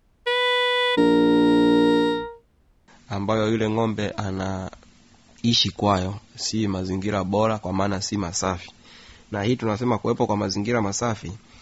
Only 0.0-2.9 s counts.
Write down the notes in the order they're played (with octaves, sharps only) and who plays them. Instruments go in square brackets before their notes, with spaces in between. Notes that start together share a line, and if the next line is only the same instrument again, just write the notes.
[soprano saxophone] B4
[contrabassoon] A#1 [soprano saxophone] A#4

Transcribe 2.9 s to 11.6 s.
ambayo yule ng'ombe anaishi kwayo si mazingira bora kwa maana si masafi. Na hii tunasema kuwepo kwa mazingira masafi